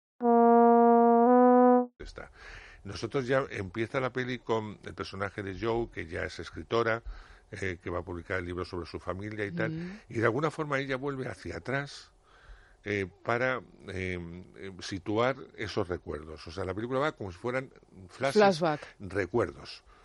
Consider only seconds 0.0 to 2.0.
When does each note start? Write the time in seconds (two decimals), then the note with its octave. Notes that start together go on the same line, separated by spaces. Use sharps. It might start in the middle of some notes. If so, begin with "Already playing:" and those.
0.23 A#3
1.27 B3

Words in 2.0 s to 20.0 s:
está. Nosotros ya empieza la peli con el personaje de Joe, que ya es escritora, eh, que va a publicar el libro sobre su familia y tal, mm. y de alguna forma ella vuelve hacia atrás eh, para em, em, situar esos recuerdos. O sea, la película va como si fueran flashback, recuerdos.